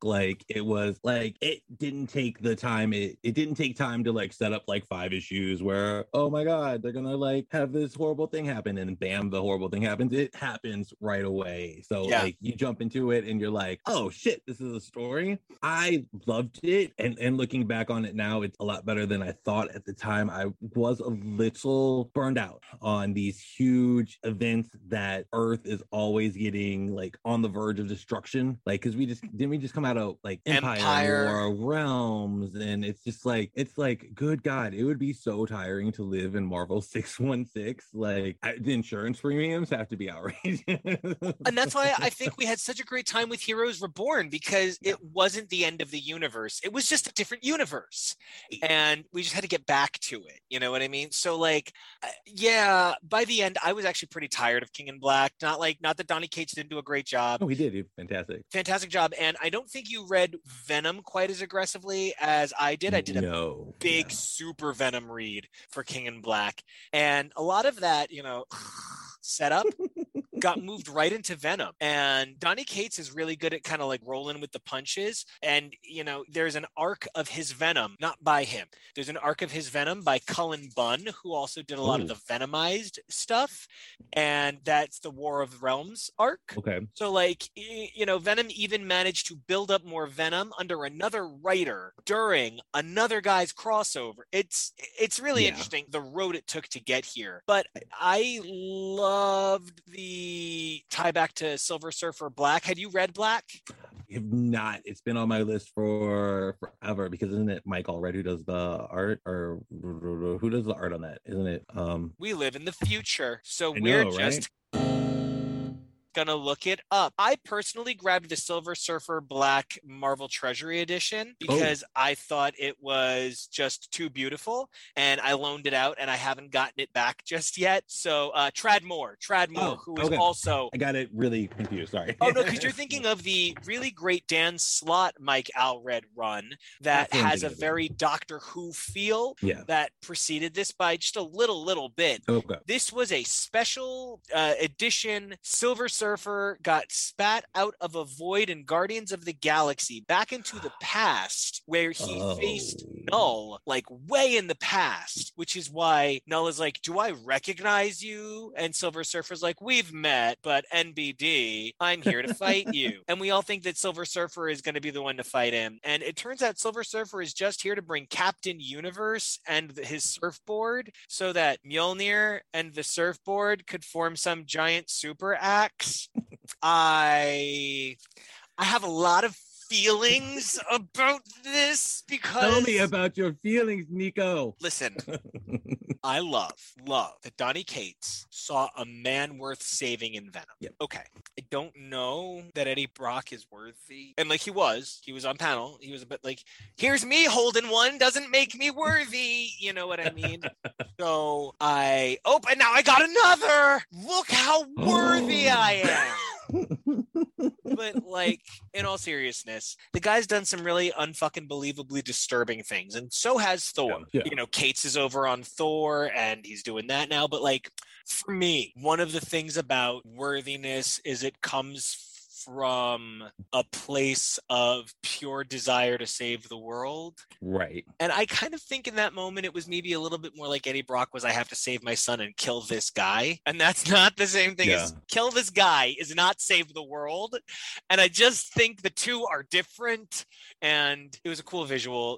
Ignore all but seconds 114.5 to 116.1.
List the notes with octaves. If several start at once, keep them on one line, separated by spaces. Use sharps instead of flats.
D#2 G#2 C3